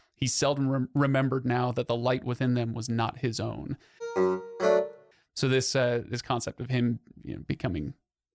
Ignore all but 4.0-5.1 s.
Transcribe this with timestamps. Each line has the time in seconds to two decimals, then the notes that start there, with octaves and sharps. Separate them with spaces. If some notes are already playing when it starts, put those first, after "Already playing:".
Already playing: A#4
4.16 F#2
4.60 F#3 A3 D4